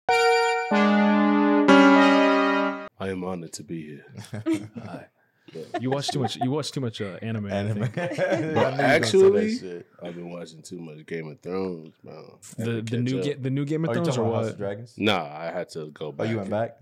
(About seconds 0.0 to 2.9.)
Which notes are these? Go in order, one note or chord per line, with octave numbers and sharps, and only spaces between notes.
A#4 F#5 D7
G#3 D4
G3 C#4
D#5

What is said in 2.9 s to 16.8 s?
I am honored to be here. You watch too much. You watch too much uh, anime. I Anime. think. I knew you was gonna say that Actually, shit. I've been watching too much Game of Thrones, man. The the new ga- the new Game of Oh, Thrones talking or about House of what? Dragons? Nah, I had to go Oh, back. you went back?